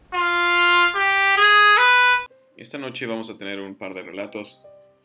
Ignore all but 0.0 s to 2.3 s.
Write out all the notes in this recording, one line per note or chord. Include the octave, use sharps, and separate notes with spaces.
F4
G4
G#4
B4